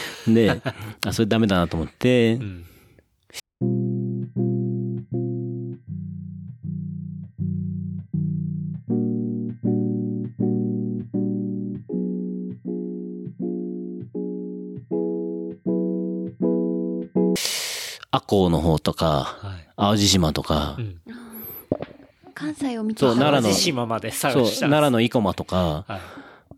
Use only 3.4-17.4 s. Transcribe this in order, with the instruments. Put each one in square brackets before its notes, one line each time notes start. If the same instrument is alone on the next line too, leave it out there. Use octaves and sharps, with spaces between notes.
[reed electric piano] B2 G3 C4 F4
B2 G3 C4 F4
B2 G3 C4 F4
G2 D#3 F#3
G2 D#3 F#3
G2 D#3 F#3
G2 D#3 F#3
A#2 G3 A#3 D4 F#4
A#2 G3 A#3 D4 F#4
A#2 G3 A#3 D4 F#4
A#2 G3 A#3 D4 F#4
F#3 B3 D4 F4 G#4
F#3 B3 D4 F4 G#4
F#3 B3 D4 F4 G#4
F#3 B3 D4 F4 G#4
F#3 B3 E4 G#4 B4
F#3 B3 E4 G#4 B4
F#3 B3 E4 G#4 B4
F#3 B3 E4 G#4 B4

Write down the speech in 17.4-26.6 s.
阿公の方とか、はい。淡路島とか、うん。関西を見てそう奈良の淡路島まで探そう、した。奈良の生駒とか、はい。